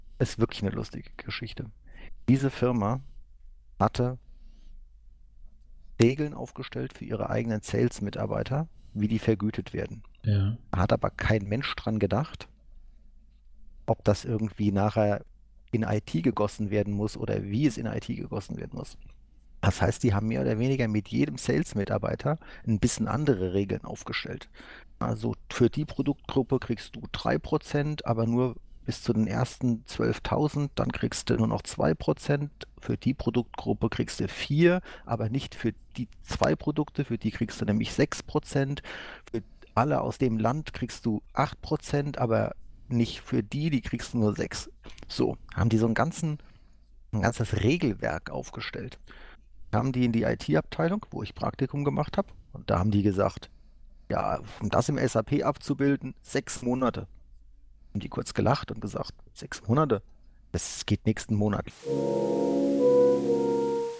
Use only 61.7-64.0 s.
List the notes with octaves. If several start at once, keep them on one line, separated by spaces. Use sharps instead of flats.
C#2 C#3 E3 A#4
C#2 B2 B4
A#4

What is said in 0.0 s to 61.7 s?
Ist wirklich eine lustige Geschichte. Diese Firma hatte Regeln aufgestellt für ihre eigenen Sales-Mitarbeiter, wie die vergütet werden. Ja. Da hat aber kein Mensch dran gedacht, ob das irgendwie nachher in IT gegossen werden muss oder wie es in IT gegossen werden muss. Das heißt, die haben mehr oder weniger mit jedem Sales-Mitarbeiter ein bisschen andere Regeln aufgestellt. Also für die Produktgruppe kriegst du 3%, aber nur bis zu den ersten 12.000, dann kriegst du nur noch 2%. Für die Produktgruppe kriegst du 4, aber nicht für die zwei Produkte, für die kriegst du nämlich 6%. Für alle aus dem Land kriegst du 8%, aber nicht für die, die kriegst du nur 6. So, haben die so einen ganzen, ein ganzes Regelwerk aufgestellt. Haben die in die IT-Abteilung, wo ich Praktikum gemacht habe, und da haben die gesagt, ja, um das im SAP abzubilden, sechs Monate. Haben die kurz gelacht und gesagt, sechs Monate? Es geht nächsten Monat